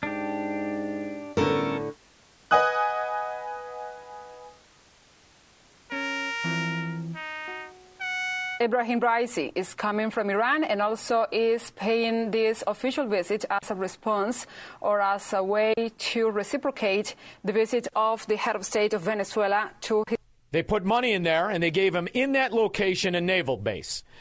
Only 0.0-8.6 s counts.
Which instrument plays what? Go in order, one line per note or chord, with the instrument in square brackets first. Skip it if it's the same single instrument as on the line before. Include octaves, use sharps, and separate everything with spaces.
[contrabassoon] G#2 [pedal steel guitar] D4 G4
[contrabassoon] G1 [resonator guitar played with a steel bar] A2 D3 [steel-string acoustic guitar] C#4 A4 A#4
[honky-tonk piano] B4 D#5 F#5 G#5 D#6 F#6
[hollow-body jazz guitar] C#4 [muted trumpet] A#4
[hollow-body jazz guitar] E3 F3 C4
[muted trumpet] D#4
[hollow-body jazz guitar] F#4
[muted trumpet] F#5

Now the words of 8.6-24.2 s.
Ebrahim Raisi is coming from Iran and also is paying this official visit as a response or as a way to reciprocate the visit of the head of state of Venezuela to his They put money in there and they gave him in that location a naval base.